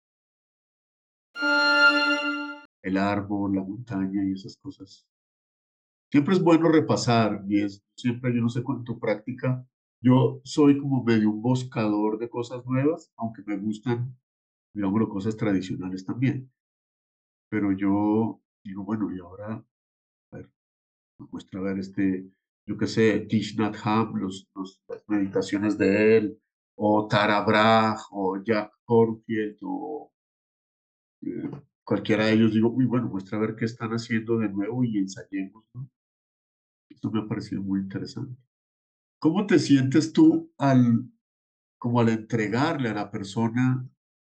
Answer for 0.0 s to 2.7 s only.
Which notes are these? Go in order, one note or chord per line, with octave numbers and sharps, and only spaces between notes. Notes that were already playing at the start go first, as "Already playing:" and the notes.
D4 F6